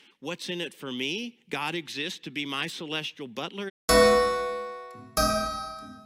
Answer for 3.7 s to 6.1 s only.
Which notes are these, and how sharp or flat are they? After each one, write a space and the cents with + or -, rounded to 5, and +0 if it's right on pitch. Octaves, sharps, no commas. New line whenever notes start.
F#4 +0 B4 +0 E5 +10
D#5 +45 G5 +0 D#6 +0